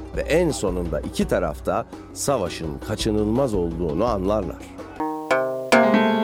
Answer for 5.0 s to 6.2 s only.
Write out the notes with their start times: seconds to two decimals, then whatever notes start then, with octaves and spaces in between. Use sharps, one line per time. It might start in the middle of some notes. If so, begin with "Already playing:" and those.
Already playing: D#3
5.31 C3
5.72 C3 A#3
5.83 G#3
5.94 A3